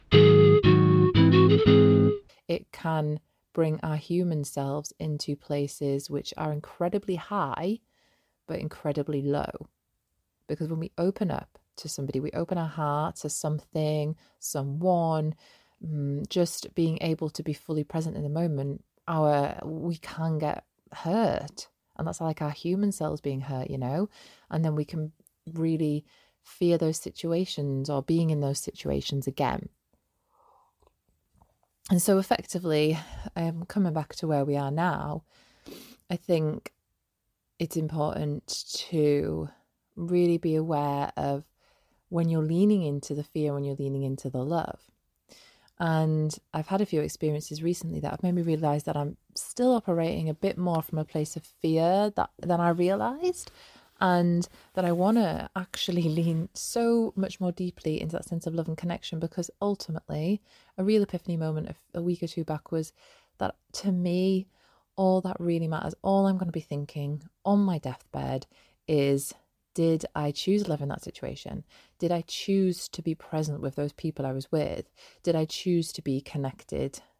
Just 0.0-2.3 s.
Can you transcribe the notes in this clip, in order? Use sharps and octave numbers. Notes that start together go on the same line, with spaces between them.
G#2 D#3 F#3 G#4
G#2 D#3 F#3 F#4
G#2 E3 C4 E4
F#4
G#4
A4
G#2 E3 C4 G#4